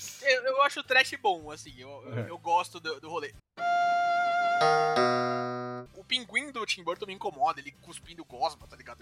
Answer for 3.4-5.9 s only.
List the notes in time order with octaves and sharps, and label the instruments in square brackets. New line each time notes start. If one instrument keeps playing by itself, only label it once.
[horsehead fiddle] F5
[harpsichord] D#3
B2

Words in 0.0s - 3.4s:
Eu, eu acho o trash bom, assim, eu, eu, É. eu gosto do, do rolê.